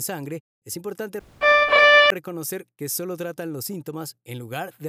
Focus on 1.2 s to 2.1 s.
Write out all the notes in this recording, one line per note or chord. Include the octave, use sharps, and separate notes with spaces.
D5
D5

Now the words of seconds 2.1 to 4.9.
reconocer que solo tratan los síntomas en lugar de